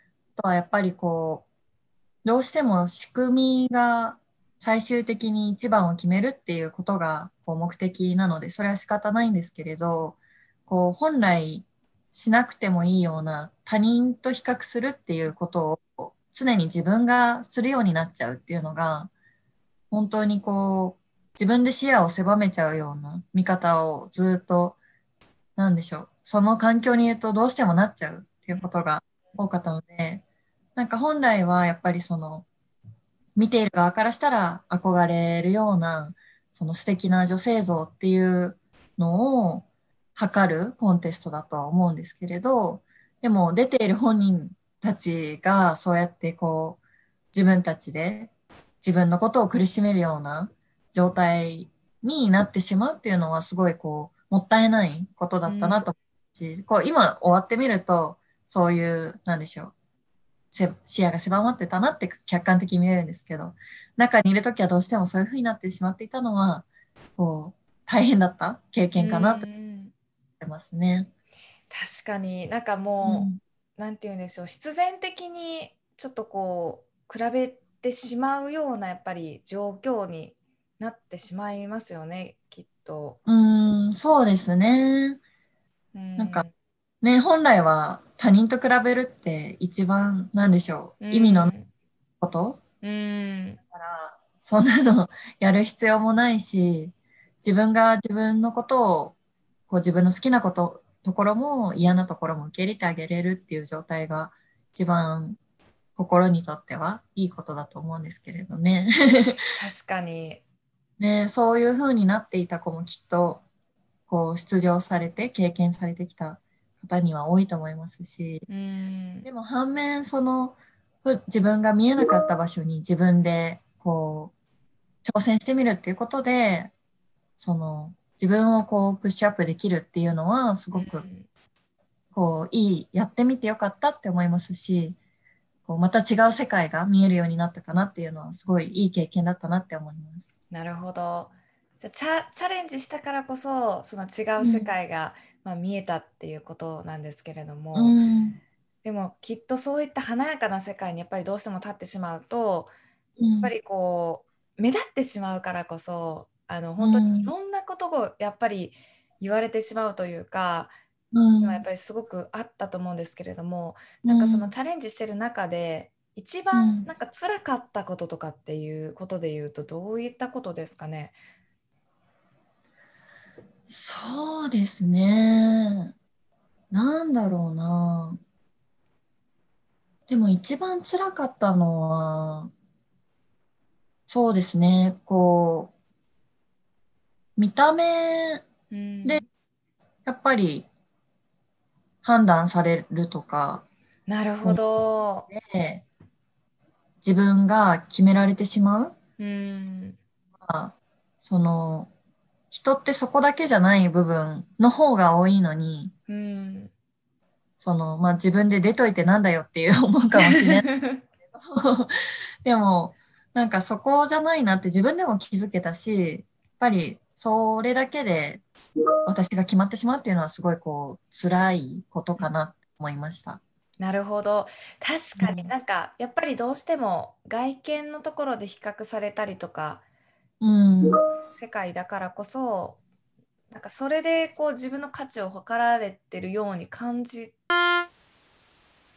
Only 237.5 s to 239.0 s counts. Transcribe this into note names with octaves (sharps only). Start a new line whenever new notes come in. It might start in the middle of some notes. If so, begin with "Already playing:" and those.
Already playing: F4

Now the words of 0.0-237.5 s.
あとはやっぱりこう、どうしても仕組みが最終的に一番を決めるっていうことがこう目的なので、それは仕方ないんですけれど、こう、本来しなくてもいいような他人と比較するっていうことを常に自分がするようになっちゃうっていうのが、本当にこう、自分で視野を狭めちゃうような見方をずっと、なんでしょう。その環境にいるとどうしてもなっちゃうっていうことが多かったので、なんか本来はやっぱりその、見ている側からしたら憧れるような、その素敵な女性像っていうのを測るコンテストだとは思うんですけれど、でも出ている本人たちがそうやってこう、自分たちで自分のことを苦しめるような状態になってしまうっていうのはすごいこう、もったいないことだったなと思うし、こう今終わってみると、そういう、なんでしょう、せ視野が狭まってたなって客観的に見えるんですけど、中にいるときはどうしてもそういう風になってしまっていたのは、こう、大変だった経験かなと思うんってますね。確かに。なんかうもう、ん。なんて言うんでしょう。必然的にちょっとこう比べてしまうようなやっぱり状況になってしまいますよね。きっと。うーん、そうですね。うん。なんかね、本来は他人と比べるって一番、なんでしょう、意味のこと。うん。から、そんなの やる必要もないし、自分が自分のことを、こう自分の好きなこと、ところも嫌なところも受け入れてあげれるっていう状態が一番心にとってはいいことだと思うんですけれどね。確かに。ね、そういう風になっていた子もきっと、こう出場されて経験されてきた方には多いと思いますし、うんでも反面、その、ふ自分が見えなかった場所に自分で、こう、挑戦してみるっていうことで、その、自分をこう、プッシュアップできるっていうのは、すごく、うんこう、いい、やってみてよかったって思いますし、こう、また違う世界が見えるようになったかなっていうのは、すごいいい経験だったなって思います。なるほど。じゃあチャ、チャレンジしたからこそその違う世界が、まあ、見えたっていうことなんですけれども、うん。でもきっとそういった華やかな世界にやっぱりどうしても立ってしまうとややっぱりこう目立ってしまうからこそあの本当にいろんなことをやっぱり言われてしまうというか、うん、やっぱりすごくあったと思うんですけれども、なんかそのチャレンジしてる中で一番なんか辛かったこととかっていうことで言うとどういったことですかね？そうですね。なんだろうな。でも一番辛かったのは、そうですね、こう、見た目うんでやっぱり判断されるとかなるほど。で、自分が決められてしまううんその、人ってそこだけじゃない部分の方が多いのに、うんその、まあ、自分で出といてなんだよっていう思うかもしれない。でも、なんかそこじゃないなって自分でも気づけたし、やっぱりそれだけで私が決まってしまうっていうのはすごいこう辛いことかなと思いました。なるほど。確かにうんなんかやっぱりどうしても外見のところで比較されたりとかうん、世界だからこそなんかそれでこう自分の価値を測られてるように感じ